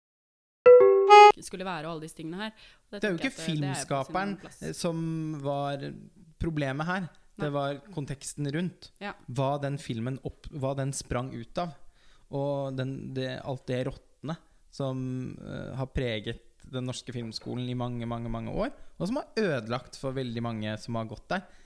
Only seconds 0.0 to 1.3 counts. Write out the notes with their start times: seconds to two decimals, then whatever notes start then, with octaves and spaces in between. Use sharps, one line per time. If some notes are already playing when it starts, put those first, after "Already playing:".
0.66 B4
0.80 G4
1.10 G#4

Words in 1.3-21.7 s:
skulle være. og alle disse tingene her. Det, det, er jo ikke filmskaperen som var problemet her. Det var konteksten rundt. Ja. Hva den filmen opp, hva den sprang ut av. Og den, det, alt det råtne som uh, har preget den norske filmskolen i mange, mange mange år. Og som har ødelagt for veldig mange som har gått der.